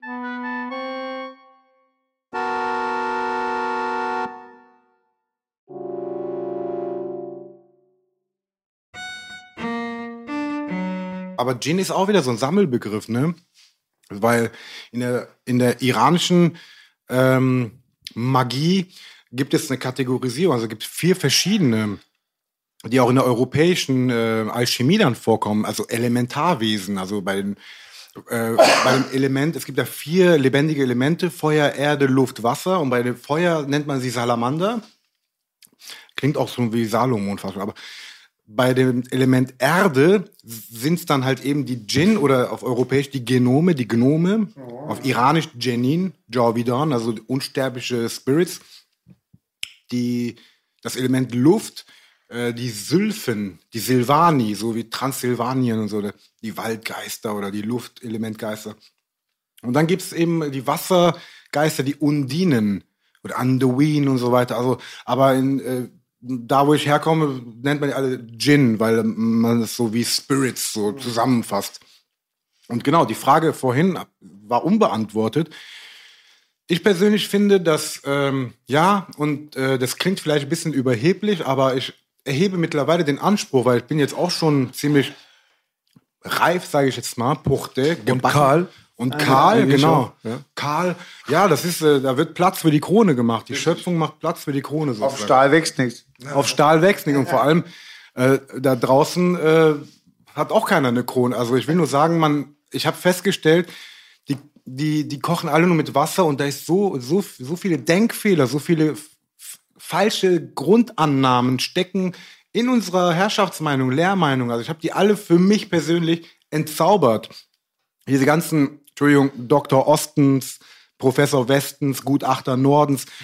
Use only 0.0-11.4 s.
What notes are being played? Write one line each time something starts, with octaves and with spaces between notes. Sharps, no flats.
B3 A5
B4
A5
C4 C#6
B3 F#4 A#4 A5
C#3 G3 F4 F#4
F#5
A#3
D4
F#3